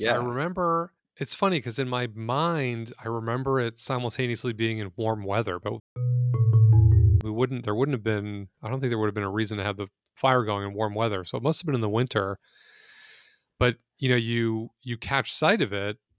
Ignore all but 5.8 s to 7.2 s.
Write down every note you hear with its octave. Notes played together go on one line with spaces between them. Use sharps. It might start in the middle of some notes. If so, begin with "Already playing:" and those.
B2
A2
A2
E2
G2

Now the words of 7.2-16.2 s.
we wouldn't. There wouldn't have been. I don't think there would have been a reason to have the fire going in warm weather. So it must have been in the winter. But you know, you you catch sight of it